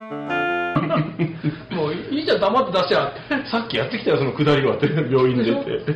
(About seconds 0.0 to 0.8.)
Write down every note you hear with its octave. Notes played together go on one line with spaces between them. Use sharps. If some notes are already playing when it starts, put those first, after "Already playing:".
Already playing: A3
D3
F2 F4
F2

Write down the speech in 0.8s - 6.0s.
もういいじゃん、黙って出しちゃって。うん。さっきやってきたよ、その下りはって、病院でって。